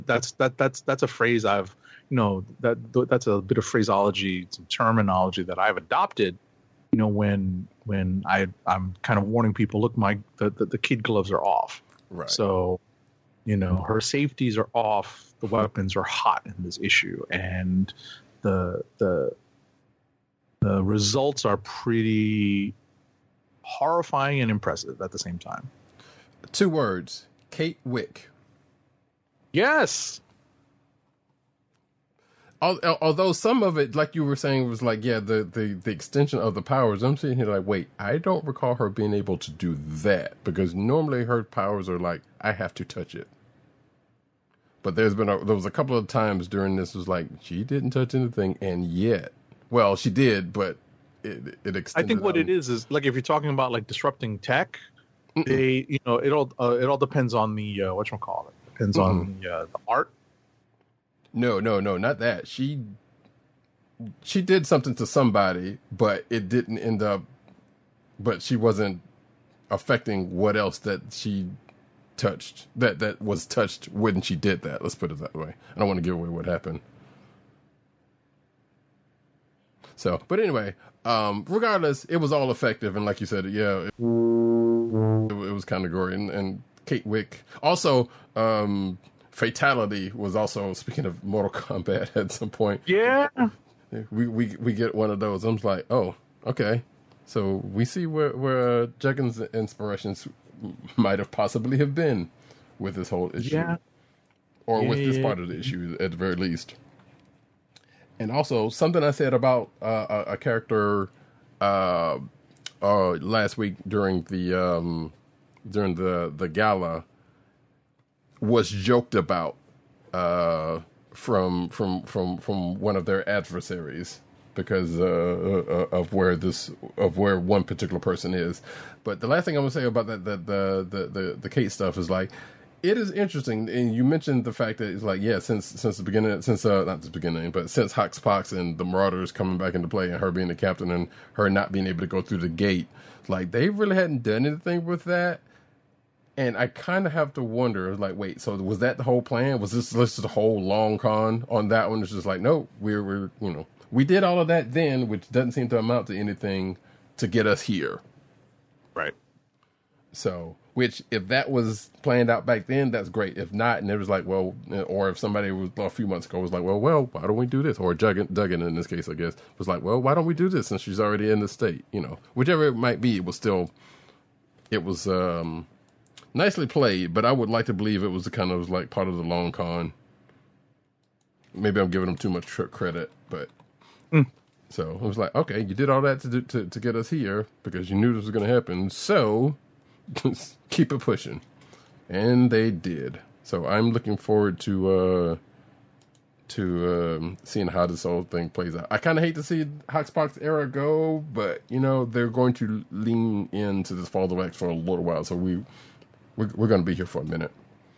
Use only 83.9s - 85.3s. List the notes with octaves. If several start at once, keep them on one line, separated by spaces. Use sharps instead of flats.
A#2
A2